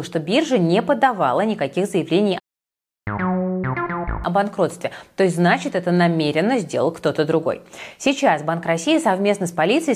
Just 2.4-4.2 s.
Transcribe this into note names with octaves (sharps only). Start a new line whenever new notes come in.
G#2
F#3
C3
F4
F3
A1